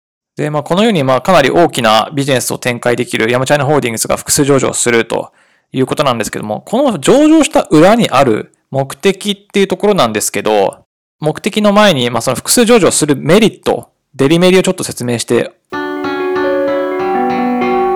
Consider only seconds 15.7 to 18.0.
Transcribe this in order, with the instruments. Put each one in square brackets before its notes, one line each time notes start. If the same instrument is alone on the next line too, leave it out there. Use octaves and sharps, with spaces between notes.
[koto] D4 [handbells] F#4
[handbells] F#4
[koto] C#4
[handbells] F#4
[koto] D4
[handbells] C#5
[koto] E4 [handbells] F#4
[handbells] F#4
[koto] G3
[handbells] B3
[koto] F#3
[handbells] B3
[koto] G3 [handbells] F#4